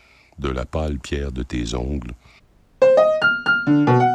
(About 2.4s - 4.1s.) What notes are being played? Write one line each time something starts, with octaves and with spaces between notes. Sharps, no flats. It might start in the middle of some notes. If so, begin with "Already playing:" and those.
C5
D#5
F6
F6
D3
B2
F#5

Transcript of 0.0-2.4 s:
de la pâle pierre de tes ongles.